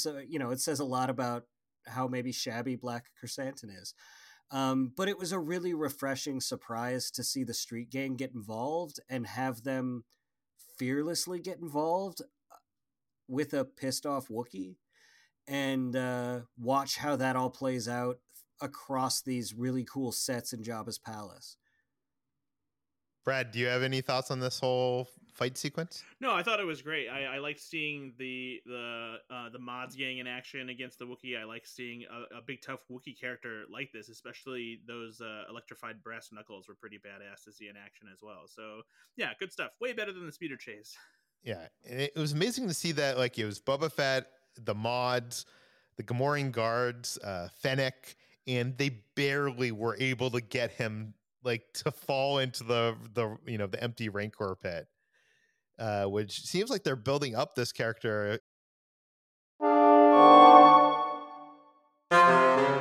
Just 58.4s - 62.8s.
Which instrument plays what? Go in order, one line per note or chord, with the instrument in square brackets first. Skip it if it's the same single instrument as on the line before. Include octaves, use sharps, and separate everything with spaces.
[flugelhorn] D4 [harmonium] G#4 F5
[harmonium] D#3 B3 C5 [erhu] C#6
[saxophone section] F3
C3
C#3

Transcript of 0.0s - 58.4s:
Uh, you know, it says a lot about how maybe shabby Black Krrsantan is. Um, but it was a really refreshing surprise to see the Street Gang get involved and have them fearlessly get involved uh, with a pissed off Wookiee and uh, watch how that all plays out across these really cool sets in Jabba's palace. Brad, do you have any thoughts on this whole fight sequence? No, I thought it was great. I, I liked seeing the the uh, the mods gang in action against the Wookiee. I like seeing a, a, big tough Wookiee character like this, especially those uh, electrified brass knuckles were pretty badass to see in action as well. So yeah, good stuff. Way better than the speeder chase. Yeah, and it was amazing to see that. Like it was Boba Fett, the mods, the Gamorrean guards, uh, Fennec, and they barely were able to get him like to fall into the the you know the empty rancor pit uh, which seems like they're building up this character.